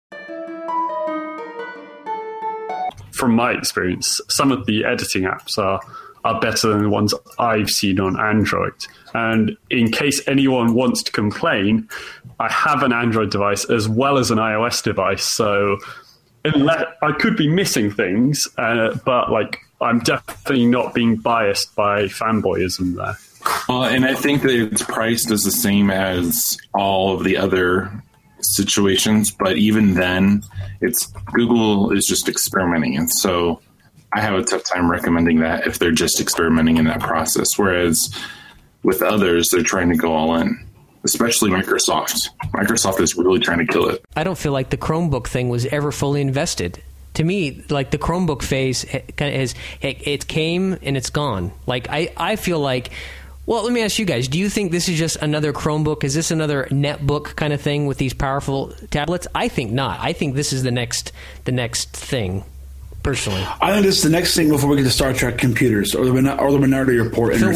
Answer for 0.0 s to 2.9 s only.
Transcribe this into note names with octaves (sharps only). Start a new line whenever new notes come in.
D5
E4
E4
B5
D#5
D#4
A#4
B4
D4
A4
A4
F#5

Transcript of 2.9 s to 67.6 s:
from my experience, some of the editing apps are are better than the ones I've seen on Android. And in case anyone wants to complain, I have an Android device as well as an iOS device, so I could be missing things, uh, but like I'm definitely not being biased by fanboyism there. Well, and I think that it's priced as the same as all of the other situations, but even then, it's Google is just experimenting, and so I have a tough time recommending that if they're just experimenting in that process. Whereas with others, they're trying to go all in especially Microsoft. Microsoft is really trying to kill it. I don't feel like the Chromebook thing was ever fully invested. To me, like the Chromebook phase of is it came and it's gone. Like I, I feel like well, let me ask you guys: Do you think this is just another Chromebook? Is this another netbook kind of thing with these powerful tablets? I think not. I think this is the next the next thing personally. I think this is the next thing before we get to Star Trek computers or the or the Minority Report Phil, interface.